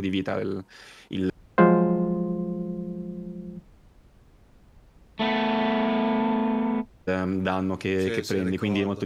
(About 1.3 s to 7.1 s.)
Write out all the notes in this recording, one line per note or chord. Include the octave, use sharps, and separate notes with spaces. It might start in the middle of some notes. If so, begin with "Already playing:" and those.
F3 F#3 G#3 F4 C5
A3 B3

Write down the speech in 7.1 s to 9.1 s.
um, danno che, sì, che prendi, quindi è molto